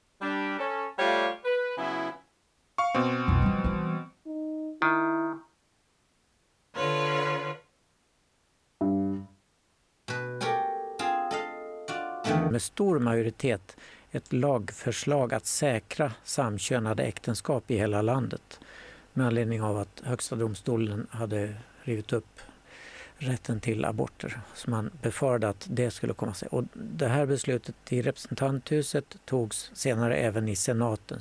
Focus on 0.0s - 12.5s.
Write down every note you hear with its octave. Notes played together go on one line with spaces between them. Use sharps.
G3 D4 G4
C#4 A4
G3 A3 F4 C#5 D5 F5
B4
C#3 F#3 B3 E4
F5 C#6
B2 C4
B1 F2
F3 G3
E3 G3
D#4
D#3 E4
D3 F4 B4 C#5
G2
B2 B4
G4 A4 A#4 C#5 G5 G#5
C4 F4 G#4
A4 D#5 F5
F4 F#4 D5
E2 D3 D#3 A3 B3 A4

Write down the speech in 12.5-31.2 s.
med stor majoritet ett lagförslag att säkra samkönade äktenskap i hela landet med anledning av att Högsta domstolen hade rivit upp rätten till aborter. Så man befarade att det skulle komma sig. Och det här beslutet i representanthuset togs senare även i senaten